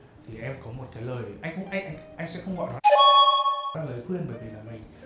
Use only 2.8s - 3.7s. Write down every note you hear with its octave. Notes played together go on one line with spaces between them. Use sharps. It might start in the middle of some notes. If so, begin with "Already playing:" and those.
G#5
D5
C#6